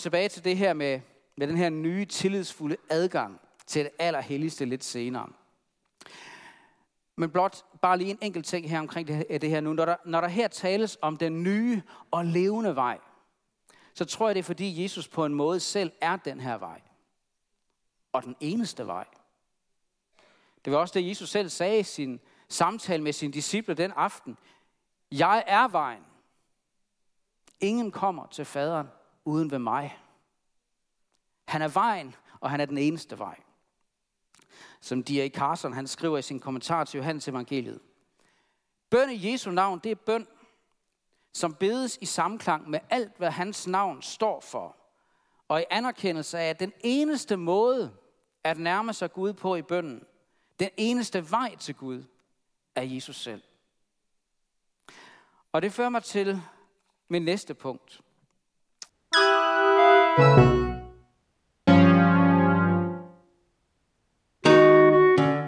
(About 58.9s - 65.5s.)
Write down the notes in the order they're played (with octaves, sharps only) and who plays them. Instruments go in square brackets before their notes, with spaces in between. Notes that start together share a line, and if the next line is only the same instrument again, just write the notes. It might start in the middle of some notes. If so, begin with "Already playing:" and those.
[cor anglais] E4 [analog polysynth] G4 D#6 F#6 [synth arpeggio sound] G#6
[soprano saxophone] F5
[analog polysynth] C#3 A3 E6 [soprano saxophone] B4
[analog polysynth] B1 [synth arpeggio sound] B2 [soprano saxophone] F#4
[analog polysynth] G2 F3 C#4
[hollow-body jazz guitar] D#3 G#3 D#4 [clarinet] F#4
[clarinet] F#4
[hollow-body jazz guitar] D3 [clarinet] C#4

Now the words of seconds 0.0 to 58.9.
tilbage til det her med, med den her nye tillidsfulde adgang til det allerhelligste lidt senere. Men blot bare lige en enkelt ting her omkring det her, det her nu. Når der, når der her tales om den nye og levende vej, så tror jeg, det er fordi Jesus på en måde selv er den her vej. Og den eneste vej. Det var også det, Jesus selv sagde i sin samtale med sine disciple den aften. Jeg er vejen. Ingen kommer til faderen uden ved mig. Han er vejen, og han er den eneste vej som D.A. Carson han skriver i sin kommentar til Johannes evangeliet. Bøn i Jesu navn, det er bøn, som bedes i samklang med alt, hvad hans navn står for. Og i anerkendelse af, at den eneste måde at nærme sig Gud på i bønnen, den eneste vej til Gud, af Jesus selv. Og det fører mig til min næste punkt.